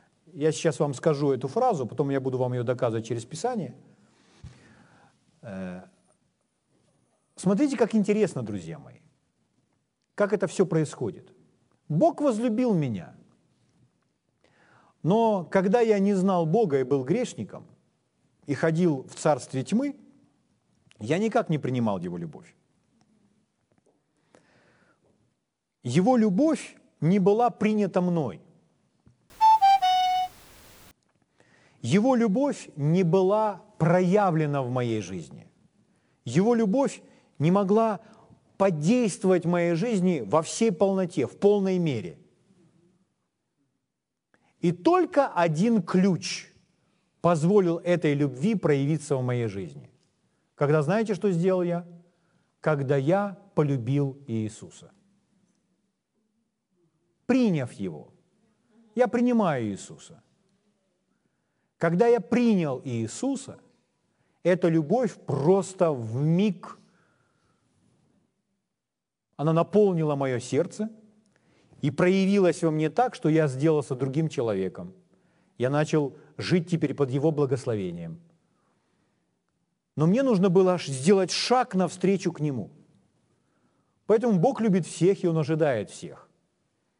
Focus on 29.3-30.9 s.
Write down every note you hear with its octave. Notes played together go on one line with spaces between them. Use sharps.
A5
G5
F#5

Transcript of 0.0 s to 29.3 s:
я сейчас вам скажу эту фразу, потом я буду вам ее доказывать через Писание. Э, смотрите, как интересно, друзья мои. Как это все происходит? Бог возлюбил меня. Но когда я не знал Бога и был грешником, и ходил в царстве тьмы, я никак не принимал Его любовь. Его любовь не была принята мной.